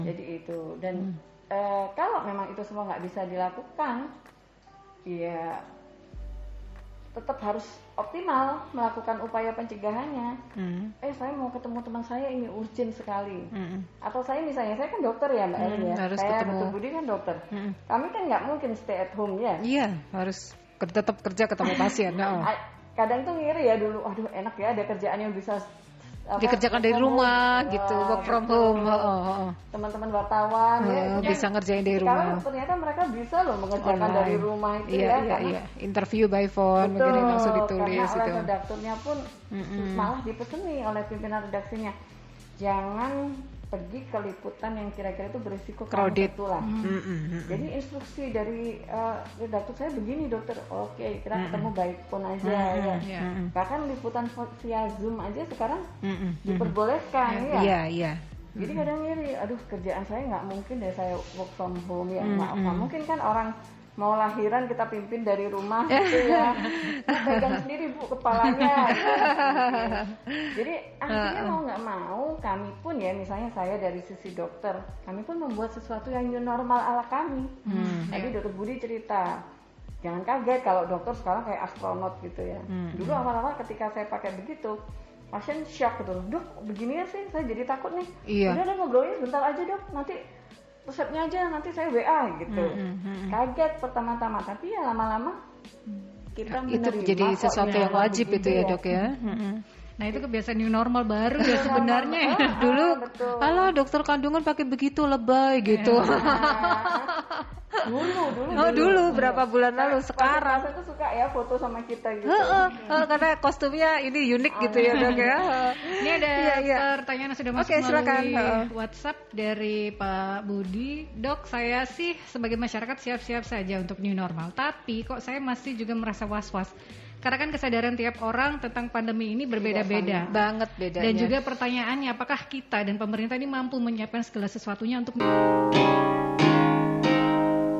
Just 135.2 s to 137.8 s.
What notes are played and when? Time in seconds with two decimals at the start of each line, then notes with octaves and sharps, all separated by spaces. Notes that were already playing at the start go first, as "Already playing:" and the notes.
Already playing: C3 G#3 C4 D#4 G4
135.72 C#3 G3 C#4 G#4
136.39 D#3 G#3 C#4 F4
137.03 G#3 C4 D#4 A#4